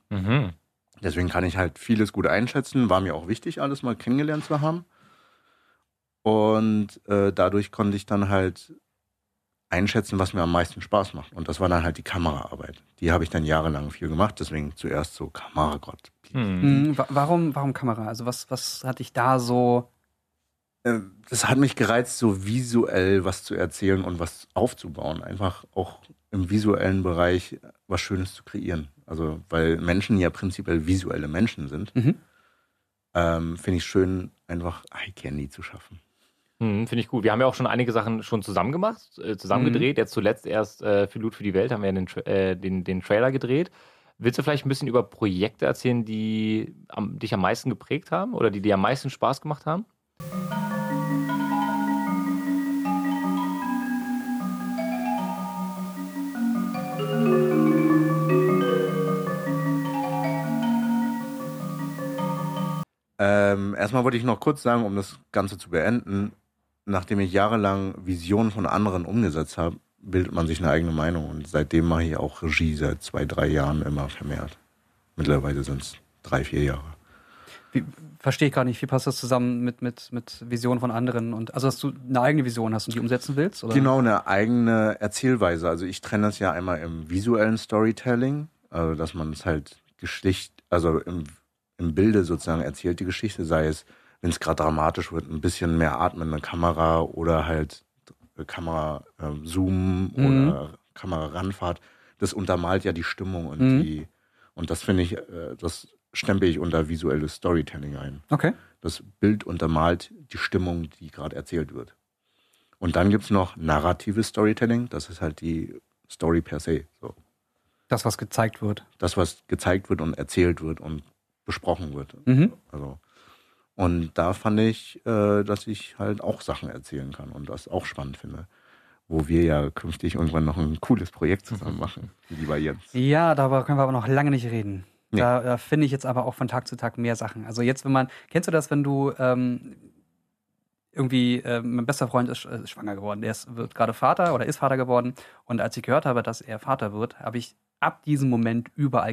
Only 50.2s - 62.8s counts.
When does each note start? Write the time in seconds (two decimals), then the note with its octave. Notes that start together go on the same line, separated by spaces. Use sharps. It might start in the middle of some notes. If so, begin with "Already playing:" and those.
Already playing: D#3
50.32 F#3
50.51 G#3 A#5
50.71 D#3
50.90 C#4
51.10 C#4
51.29 G#3 B5
51.40 A#5
51.49 C#4 G#5
51.62 A#5
51.68 G#3
51.88 C#4
52.07 F#3
52.27 C#4
52.47 C#4
52.66 C#4
52.85 F#3 G#5
53.05 C#4
53.11 A#5
53.24 F#3
53.37 B5
53.43 C#4
53.62 B3
53.83 B3
54.01 B3
54.21 B3
54.40 F#3
54.60 B3
54.78 B3 E5
54.92 F#5
54.98 B3
55.06 G#5
55.18 F#3 A#5
55.37 F#3
55.57 F#3
55.77 F#3
55.97 C#4
56.16 C#4
56.35 A#3
56.55 F#3
56.74 D#3 F#5
56.93 D#3
56.99 G#4
57.13 A#3
57.20 G#4
57.26 F#4
57.32 D#3
57.51 A#3 D#4
57.66 E4
57.72 D#3
57.78 D#4
57.90 D#3
58.10 D#3
58.29 C#4 F#4
58.49 F#3
58.61 B4
58.68 D#3 A#4
58.88 F#3
59.08 F#3
59.27 D#3
59.46 C#4
59.66 C#4
59.85 D#3 A#5
59.94 G#5
60.03 D#3 F#5
60.12 G#5
60.23 C#4 E5
60.44 A#3
60.62 A#3 A#5
60.83 A#3
61.02 C#4
61.20 D#3
61.40 D#3
61.60 F#3
61.79 C#4
61.98 D#3
62.18 F#3 A#5
62.37 D#3
62.57 F#3 A#5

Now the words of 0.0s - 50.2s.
Mhm. Deswegen kann ich halt vieles gut einschätzen. War mir auch wichtig, alles mal kennengelernt zu haben. Und äh, dadurch konnte ich dann halt einschätzen, was mir am meisten Spaß macht. Und das war dann halt die Kameraarbeit. Die habe ich dann jahrelang viel gemacht. Deswegen zuerst so Kameragott. Mhm. Hm, wa- warum, warum Kamera? Also was, was hat dich da so? Äh, Das hat mich gereizt, so visuell was zu erzählen und was aufzubauen. Einfach auch im visuellen Bereich was Schönes zu kreieren. Also, weil Menschen ja prinzipiell visuelle Menschen sind, Mhm. ähm, finde ich schön, einfach Eye Candy zu schaffen. Mhm, Finde ich gut. Wir haben ja auch schon einige Sachen schon zusammen gemacht, äh, zusammen Mhm. gedreht. Jetzt zuletzt erst äh, für Loot für die Welt haben wir den, Tra äh, den, den Trailer gedreht. Willst du vielleicht ein bisschen über Projekte erzählen, die am, dich am meisten geprägt haben oder die dir am meisten Spaß gemacht haben?